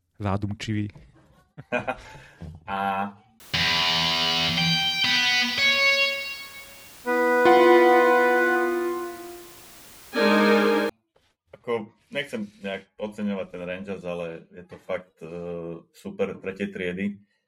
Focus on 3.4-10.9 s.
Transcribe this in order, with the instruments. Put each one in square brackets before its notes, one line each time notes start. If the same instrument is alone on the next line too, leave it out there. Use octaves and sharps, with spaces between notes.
[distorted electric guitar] E2
G5
B3
C#5
[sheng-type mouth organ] B3 B4 [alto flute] E4
[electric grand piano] F4 F#5
[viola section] G#3 D4 D#4 A#4 C5 G#5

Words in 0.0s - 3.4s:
zádumčivý. a